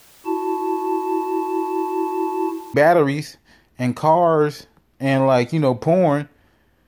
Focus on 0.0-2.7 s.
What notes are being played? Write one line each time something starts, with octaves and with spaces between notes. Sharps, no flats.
E4 F#4 A5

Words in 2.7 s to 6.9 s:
batteries and cars and, like, you know, porn.